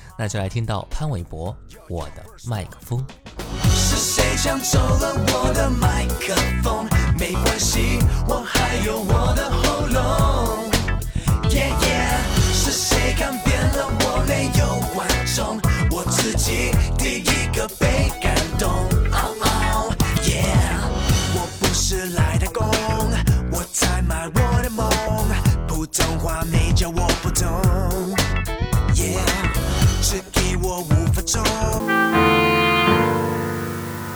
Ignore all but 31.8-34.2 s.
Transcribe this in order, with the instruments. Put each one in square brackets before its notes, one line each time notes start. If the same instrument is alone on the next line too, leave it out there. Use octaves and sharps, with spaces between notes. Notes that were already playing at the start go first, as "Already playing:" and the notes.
Already playing: [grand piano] A2 E3 A3 C4
[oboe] G4
[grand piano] E2 D3 A3 [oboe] F4
[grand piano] G2 D3 F3 A#3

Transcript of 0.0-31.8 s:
那就来听到潘玮柏《我的麦克风》。是谁抢走了我的麦克风？没关系，我还有我的喉咙。Yeah yeah，是谁看扁了我没有观众？我自己第一个被感动。钟，